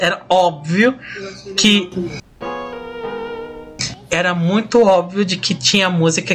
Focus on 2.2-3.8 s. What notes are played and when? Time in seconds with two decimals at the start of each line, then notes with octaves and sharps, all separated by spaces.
2.41 F3 B3 F4 G#4 C#5
2.72 A#4
3.03 D#3 G#3 B3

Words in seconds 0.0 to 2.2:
era óbvio que